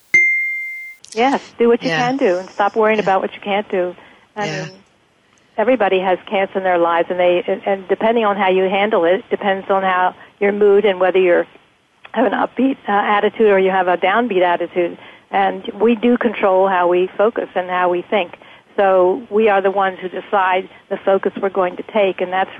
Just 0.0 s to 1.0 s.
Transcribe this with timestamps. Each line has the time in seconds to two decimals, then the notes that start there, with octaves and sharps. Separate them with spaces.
0.14 C7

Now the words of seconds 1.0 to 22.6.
Yes, do what you yeah. can do, and stop worrying yeah. about what you can't do. I yeah. mean, everybody has cancer in their lives, and they and depending on how you handle it, depends on how your mood and whether you're have an upbeat uh, attitude or you have a downbeat attitude. And we do control how we focus and how we think. So we are the ones who decide the focus we're going to take, and that's